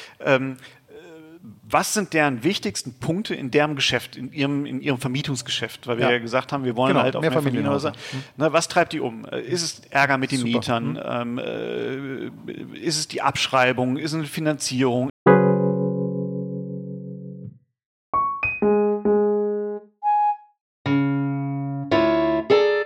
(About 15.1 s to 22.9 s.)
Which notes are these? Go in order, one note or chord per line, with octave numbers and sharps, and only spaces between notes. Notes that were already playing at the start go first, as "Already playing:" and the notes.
C#3 F#3 C#4 G#4 B4 C5
C#6
D#7
G#3
G#3
G#5
C#3
D2 E4 F4 C#5
G#4 A4 D5 F#5 A#5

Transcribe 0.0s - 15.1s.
ähm, was sind deren wichtigsten Punkte in deren Geschäft, in ihrem, in ihrem Vermietungsgeschäft? Weil wir ja, ja gesagt haben, wir wollen genau, halt auch mehr, mehr Familienhäuser. Hm. Ne, was treibt die um? Äh, ist es Ärger mit den Super. Mietern? Hm. Ähm, äh, ist es die Abschreibung? Ist es Finanzierung?